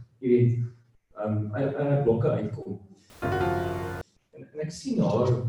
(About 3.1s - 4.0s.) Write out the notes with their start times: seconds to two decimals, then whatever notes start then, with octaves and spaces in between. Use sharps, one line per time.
3.22 G#1 F#2 C#3 F4
3.32 F#4
3.41 F3 F4